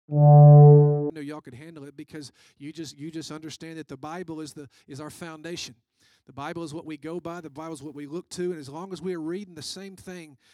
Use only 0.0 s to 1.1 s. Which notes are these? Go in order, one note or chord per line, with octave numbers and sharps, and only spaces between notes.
D3